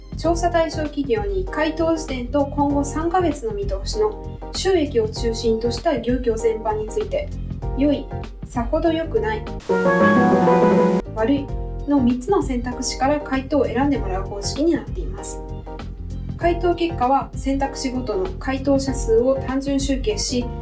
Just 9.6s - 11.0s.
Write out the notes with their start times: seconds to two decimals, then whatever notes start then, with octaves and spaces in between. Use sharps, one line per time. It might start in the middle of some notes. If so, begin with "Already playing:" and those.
9.69 F#3 A#4
9.85 F3 C#5
10.00 G#2 G#3 C#5
10.16 F3 B3
10.31 F#3 B3
10.42 F3
10.47 F#3 B4
10.62 G#3 B4
10.71 F#3
10.78 G#3 B4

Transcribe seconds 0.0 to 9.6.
調査対象企業に回答時点と今後3ヶ月の見通しの収益を中心とした業況全般について 良い、さほど良くない、